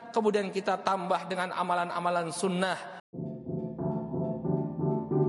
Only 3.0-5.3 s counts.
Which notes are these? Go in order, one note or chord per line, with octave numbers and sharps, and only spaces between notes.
D2 C3 F3 A3
D2 C3 F3 A3
D2 C3 F3 A3
D2 C3 F3 A3
F2 D3 A3 D4 G4
F2 D3 A3 D4 G4
D3 A3 D4 G4